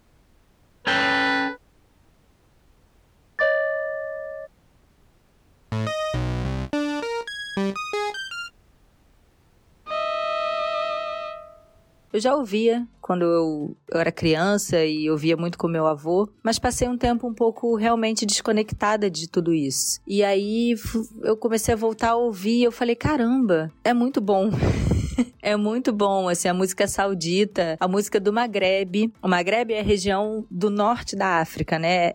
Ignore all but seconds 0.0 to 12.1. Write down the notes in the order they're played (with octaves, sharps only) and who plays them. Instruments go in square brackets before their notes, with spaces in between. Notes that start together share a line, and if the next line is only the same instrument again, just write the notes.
[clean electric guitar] C#4 A4 G5 [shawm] B4
[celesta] C#5 D#5 D6 A6
[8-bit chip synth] A2
D#5
B1
C2
D4
A#4
G#6
G3
D#6
G#4
G6
F6
[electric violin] D#5 E5